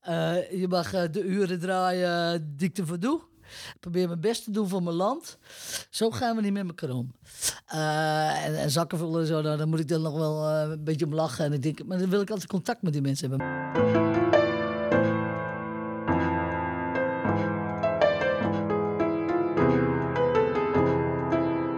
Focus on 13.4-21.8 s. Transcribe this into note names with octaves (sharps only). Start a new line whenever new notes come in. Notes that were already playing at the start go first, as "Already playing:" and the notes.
Already playing: F2 D3 C5
A2 E3 B4
E4
F4
D5
A2 E3 C5
F2 E3
C5
G#2 E3
E5
D5
C5
G#2 E3
G#4
E4
F4
E2 C3 E3 G#4
B4
A4
G#4
F2 C3 E3 G#4
E4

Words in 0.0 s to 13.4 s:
je mag de uren draaien die ik ervoor doe. Ik probeer mijn best te doen voor mijn land. Zo gaan we niet met elkaar om. Eh, en, en zakken vullen en zo, nou, dan moet ik dan nog wel eh, een beetje om lachen. En ik denk, maar dan wil ik altijd contact met die mensen hebben.